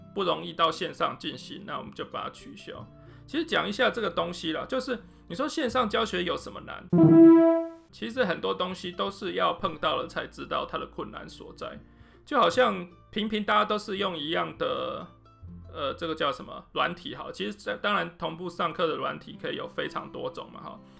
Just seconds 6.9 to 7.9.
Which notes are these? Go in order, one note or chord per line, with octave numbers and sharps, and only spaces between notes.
F3
E4
D#3
E4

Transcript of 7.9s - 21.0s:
其实很多东西都是要碰到了才知道它的困难所在。就好像平平大家都是用一样的。呃，这个叫什么软体？哈，其实当然同步上课的软体可以有非常多种嘛，哈。